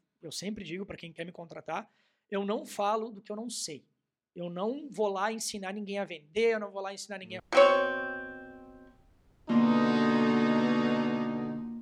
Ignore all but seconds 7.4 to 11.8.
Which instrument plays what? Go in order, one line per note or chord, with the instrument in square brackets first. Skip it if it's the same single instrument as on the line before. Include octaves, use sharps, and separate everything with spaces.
[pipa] B2 C4 C#5
[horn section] B2 D3 D#4 [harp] A#3 F4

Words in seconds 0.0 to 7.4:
eu sempre digo para quem quer me contratar, eu não falo do que eu não sei. Eu não vou lá ensinar ninguém a vender, eu não vou lá ensinar ninguém a